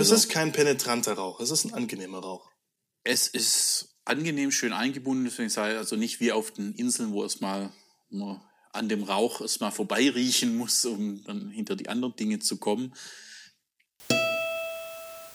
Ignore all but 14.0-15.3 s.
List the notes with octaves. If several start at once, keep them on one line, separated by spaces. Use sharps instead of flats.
E5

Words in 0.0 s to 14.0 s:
Also, es ist kein penetranter Rauch, es ist ein angenehmer Rauch. Es ist angenehm schön eingebunden, deswegen ich also nicht wie auf den Inseln, wo es mal man an dem Rauch erstmal vorbeiriechen muss, um dann hinter die anderen Dinge zu kommen.